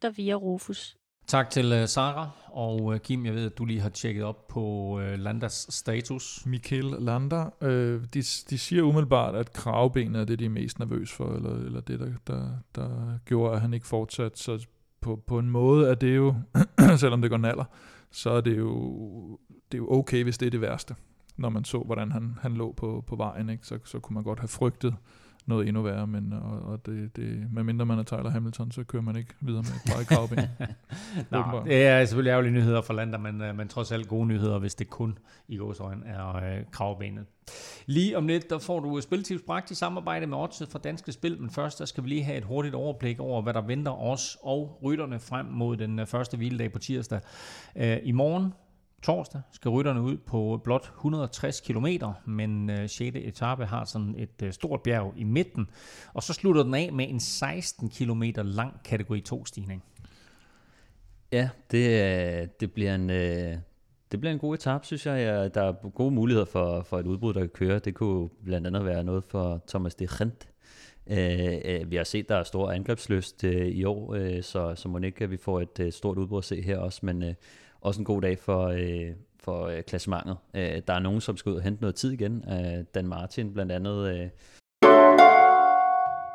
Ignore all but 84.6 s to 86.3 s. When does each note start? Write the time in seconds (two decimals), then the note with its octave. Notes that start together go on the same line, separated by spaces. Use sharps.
84.82 D4 F#4 A4 C#5 E5 C6
85.18 F5 F#5 C#6